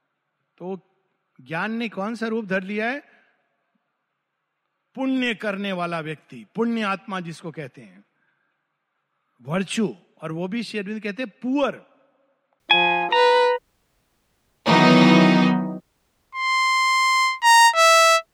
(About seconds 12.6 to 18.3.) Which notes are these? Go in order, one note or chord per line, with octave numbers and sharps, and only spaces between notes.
F3 G#5
B4 A#5
D#3 E3 F#3 B3 D#4
C6
A#5
E5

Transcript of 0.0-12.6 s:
तो ज्ञान ने कौन सा रूप धर लिया है? पुण्य करने वाला व्यक्ति, पुण्य आत्मा जिसको कहते हैं। वर्चू और वो भी शेरविंद कहते हैं पुअर